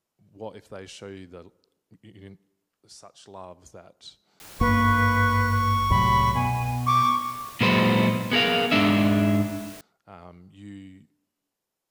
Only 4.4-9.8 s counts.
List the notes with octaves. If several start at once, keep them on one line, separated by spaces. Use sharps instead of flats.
G#1 G2 A#3 B4 C#6
C2 F#2 A2 B5
B2 G#5
C#6 D6
A#2 F#3 G#3 B3 B4 C5
B3 G#4 A#4 F5
G#2 G#3 D4 E5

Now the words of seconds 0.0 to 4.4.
what if they show you the you, such love that